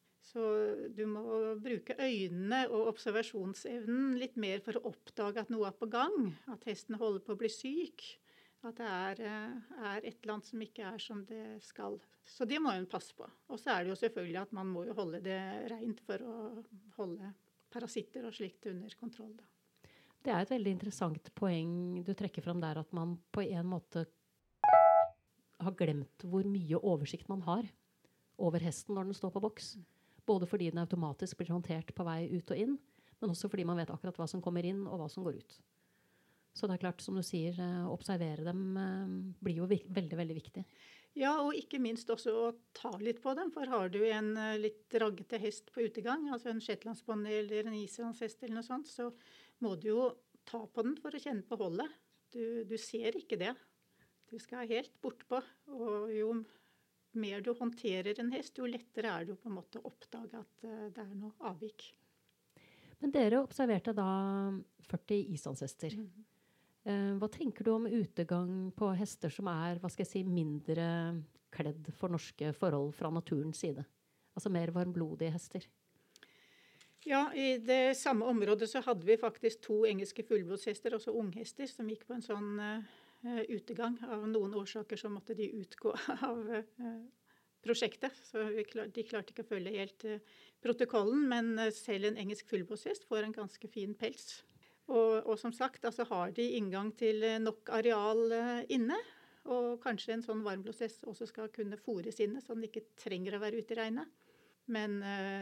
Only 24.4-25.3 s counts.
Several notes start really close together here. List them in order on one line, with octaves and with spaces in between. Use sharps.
G#5 F#5 E5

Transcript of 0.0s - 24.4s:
Så du må bruke øynene og observasjonsevnen litt mer for å oppdage at noe er på gang. At hesten holder på å bli syk. At det er, eh, er et eller annet som ikke er som det skal. Så det må hun passe på. Og så er det jo selvfølgelig at man må jo holde det reint for å holde parasitter og slikt under kontroll. Da. Det er et veldig interessant poeng du trekker fram der, at man på en måte